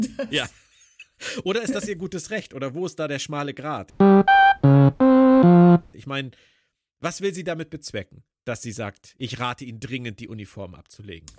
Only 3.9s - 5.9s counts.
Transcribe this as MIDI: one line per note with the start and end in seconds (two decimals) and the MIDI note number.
4.00 4.21 55
4.28 4.51 79
4.64 4.88 49
5.00 5.42 60
5.43 5.75 53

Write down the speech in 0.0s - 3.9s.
ja. Oder ist das ihr gutes Recht? Oder wo ist da der schmale Grat?